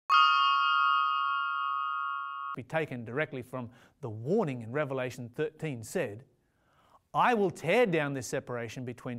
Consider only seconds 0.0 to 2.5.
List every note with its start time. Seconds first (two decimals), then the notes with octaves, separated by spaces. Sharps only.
0.10 C#6 D#6 F6